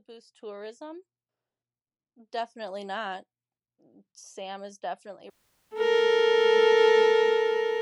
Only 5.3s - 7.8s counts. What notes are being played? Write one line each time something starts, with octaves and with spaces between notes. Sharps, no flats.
A4 A#4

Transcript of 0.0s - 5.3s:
boost tourism? Definitely not. Sam is definitely